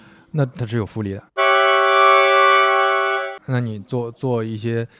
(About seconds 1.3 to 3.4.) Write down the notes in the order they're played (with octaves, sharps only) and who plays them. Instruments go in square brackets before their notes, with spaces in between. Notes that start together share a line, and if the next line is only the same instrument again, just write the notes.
[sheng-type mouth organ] G4 C#5 E5 C#6 D6 F#6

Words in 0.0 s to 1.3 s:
那它是有复利的。